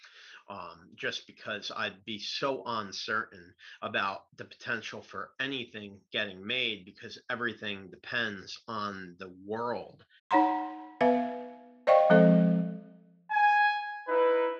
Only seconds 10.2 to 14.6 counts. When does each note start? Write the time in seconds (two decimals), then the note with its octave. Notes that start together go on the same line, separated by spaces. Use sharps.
10.31 D#4 C#5 F#5 A#5 C6
11.01 B3 B4 E5 F5
11.87 C5 D5 D#5 F5 G5 C#6
12.10 F3 G#3 C4 A4 C5 D#5
13.31 G#5
14.08 D#4 E4 B4